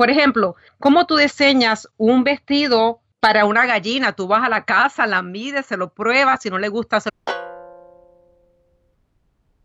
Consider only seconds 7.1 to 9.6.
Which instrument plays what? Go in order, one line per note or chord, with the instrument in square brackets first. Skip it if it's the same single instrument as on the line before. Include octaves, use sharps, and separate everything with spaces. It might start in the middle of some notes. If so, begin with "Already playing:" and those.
[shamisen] F3 B4 C#5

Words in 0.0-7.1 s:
Por ejemplo, ¿cómo tú diseñas un vestido para una gallina? Tú vas a la casa, la mides, se lo pruebas, si no le gusta, se